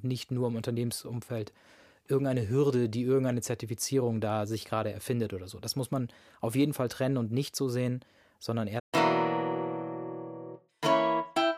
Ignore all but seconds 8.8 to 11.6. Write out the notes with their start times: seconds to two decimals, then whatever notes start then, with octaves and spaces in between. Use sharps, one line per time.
8.94 B2 E3 F#3 A#3 D4
10.83 E3 A#3 C#4 E4 A#4 C#5
11.36 E4 G5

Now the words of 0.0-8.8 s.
nicht nur im Unternehmensumfeld irgendeine Hürde, die irgendeine Zertifizierung da sich gerade erfindet oder so. Das muss man auf jeden Fall trennen und nicht so sehen, sondern eher